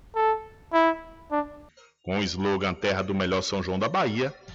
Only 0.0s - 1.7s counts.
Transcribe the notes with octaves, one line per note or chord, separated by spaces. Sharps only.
A4
E4
D4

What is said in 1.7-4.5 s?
Com o slogan Terra do Melhor São João da Bahia,